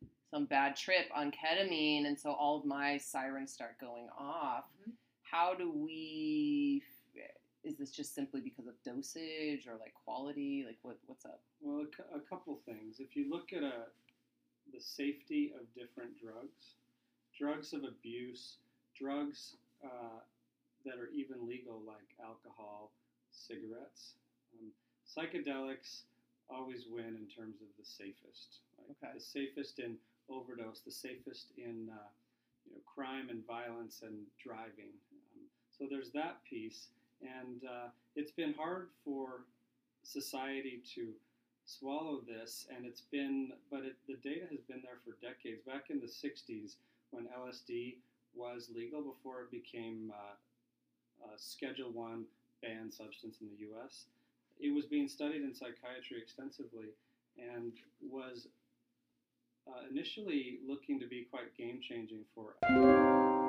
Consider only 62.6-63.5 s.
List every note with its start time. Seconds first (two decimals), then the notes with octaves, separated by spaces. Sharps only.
62.63 F5
62.69 C4
62.76 G4
62.82 C#5
62.89 D#4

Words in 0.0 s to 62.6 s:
some bad trip on ketamine, and so all of my sirens start going off. Mhm. How do we? Is this just simply because of dosage or like quality? Like what? What's up? Well, a, cou- a couple things. If you look at a, the safety of different drugs, drugs of abuse, drugs uh, that are even legal, like alcohol, cigarettes, um, psychedelics always win in terms of the safest. Like Okay. The safest in overdose, the safest in uh, you know crime and violence and driving. Um, so there's that piece, and uh, it's been hard for society to swallow this, and it's been, but it, the data has been there for decades. Back in the 60s, when LSD was legal before it became uh, a Schedule One banned substance in the U.S., it was being studied in psychiatry extensively, and was uh, initially looking to be quite game changing for